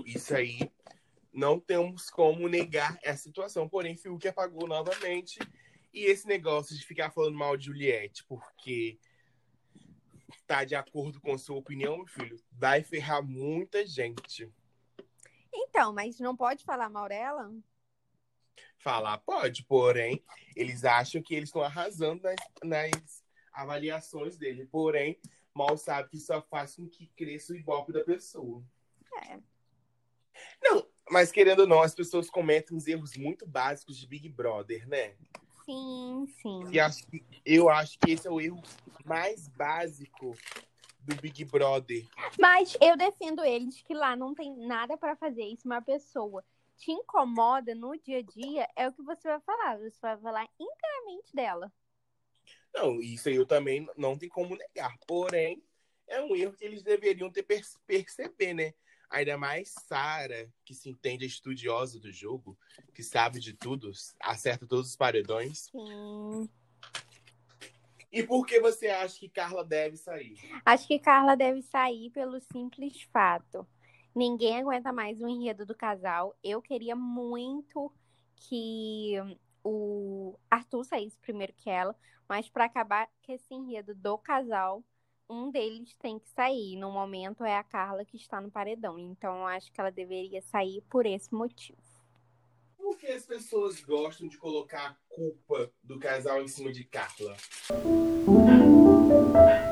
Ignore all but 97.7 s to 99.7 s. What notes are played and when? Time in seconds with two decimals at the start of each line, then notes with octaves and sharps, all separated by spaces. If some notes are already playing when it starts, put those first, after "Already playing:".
Already playing: D5
97.85 E4
98.27 G3
98.34 A3
98.47 B3
98.60 D4
98.73 E4
98.85 G4
99.10 D5
99.35 E5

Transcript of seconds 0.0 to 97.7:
Isso aí não temos como negar essa situação. Porém, Fiuk apagou novamente. E esse negócio de ficar falando mal de Juliette, porque tá de acordo com sua opinião, meu filho, vai ferrar muita gente. Então, mas não pode falar mal dela? Falar pode, porém, eles acham que eles estão arrasando nas, nas avaliações dele. Porém, mal sabe que só faz com que cresça o ibope da pessoa. É. Não, mas querendo ou não, as pessoas cometem uns erros muito básicos de Big Brother, né? Sim, sim. E acho que, eu acho que esse é o erro mais básico do Big Brother. Mas eu defendo eles que lá não tem nada para fazer. Isso uma pessoa te incomoda no dia a dia, é o que você vai falar. Você vai falar inteiramente dela. Não, isso aí eu também não tem como negar. Porém, é um erro que eles deveriam ter perceber, né? Ainda mais Sara, que se entende estudiosa do jogo, que sabe de tudo, acerta todos os paredões. Sim. E por que você acha que Carla deve sair? Acho que Carla deve sair pelo simples fato. Ninguém aguenta mais o enredo do casal. Eu queria muito que o Arthur saísse primeiro que ela, mas para acabar com esse enredo do casal, um deles tem que sair. No momento é a Carla que está no paredão. Então eu acho que ela deveria sair por esse motivo. Por que as pessoas gostam de colocar a culpa do casal em cima de Carla?